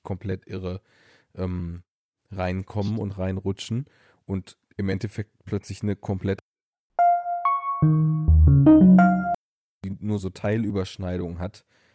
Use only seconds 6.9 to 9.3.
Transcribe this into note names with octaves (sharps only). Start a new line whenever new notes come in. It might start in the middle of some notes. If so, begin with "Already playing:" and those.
F5
C#6
D#3
D#2
C#3
D#4
F#3
F5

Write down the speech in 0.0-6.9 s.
komplett irre, ähm, reinkommen und reinrutschen und im Endeffekt plötzlich eine komplett